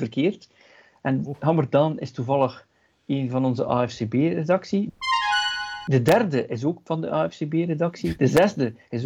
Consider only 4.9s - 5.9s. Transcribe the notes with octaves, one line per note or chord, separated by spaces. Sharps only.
C6
A#5
G#5
F#6